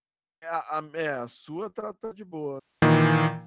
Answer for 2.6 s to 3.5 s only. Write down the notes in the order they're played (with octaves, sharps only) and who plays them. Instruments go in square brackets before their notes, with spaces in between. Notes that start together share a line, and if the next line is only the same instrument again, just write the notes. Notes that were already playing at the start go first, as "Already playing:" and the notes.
[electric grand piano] A#2 D#3 E3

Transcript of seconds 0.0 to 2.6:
É, a, é, a sua tá, tá de boa.